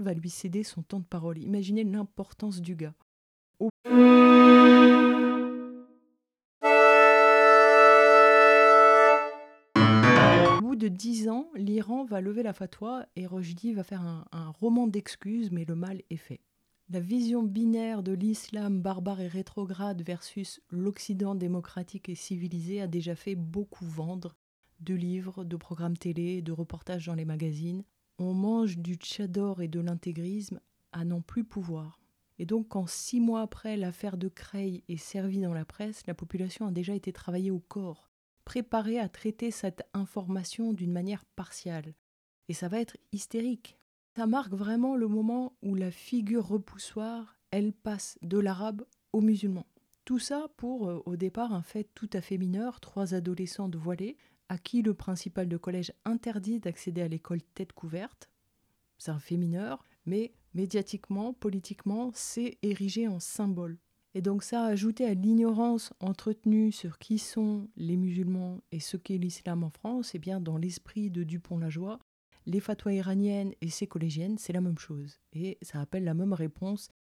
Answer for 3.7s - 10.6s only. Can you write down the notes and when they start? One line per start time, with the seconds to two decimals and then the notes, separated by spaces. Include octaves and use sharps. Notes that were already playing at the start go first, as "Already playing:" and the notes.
3.88 B3 D#4
6.64 D4 A4 E5
9.76 A2
10.03 B2
10.16 A#1
10.32 F3
10.45 C#6